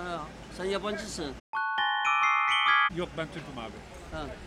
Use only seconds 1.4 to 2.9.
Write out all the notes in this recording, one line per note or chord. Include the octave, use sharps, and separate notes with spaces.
A5 C#6 F#6
G#5 C6 A6 A#6 G7
D6 E6 D7 D#7
C#6 D#6 E6 C7
B6 C#7 D7 F#7 G7
D6 D#6 F6 G#6 B6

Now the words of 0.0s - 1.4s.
Ha, sen yabancısın.